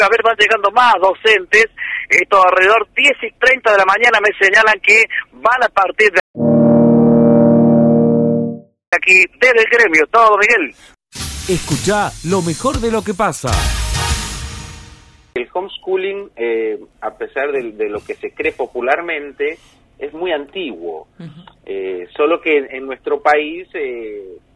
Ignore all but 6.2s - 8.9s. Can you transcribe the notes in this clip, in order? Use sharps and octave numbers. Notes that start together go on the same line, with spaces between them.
G2 A#2 D#3 A#3 D4 D5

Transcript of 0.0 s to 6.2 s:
A ver, van llegando más docentes. Esto alrededor 10 y 30 de la mañana me señalan que van a partir de